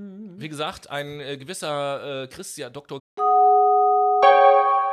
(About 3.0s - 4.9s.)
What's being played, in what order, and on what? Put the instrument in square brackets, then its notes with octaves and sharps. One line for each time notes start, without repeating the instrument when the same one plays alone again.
[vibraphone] G#4 F#5 D#6
[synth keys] C#5 G5 C#6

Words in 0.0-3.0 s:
wie gesagt, ein äh, gewisser äh, Christian, Dr.